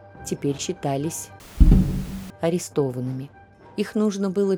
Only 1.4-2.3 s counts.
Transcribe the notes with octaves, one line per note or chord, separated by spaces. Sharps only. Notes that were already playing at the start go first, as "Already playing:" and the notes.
D#4
A3
F#3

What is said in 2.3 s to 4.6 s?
арестованными. Их нужно было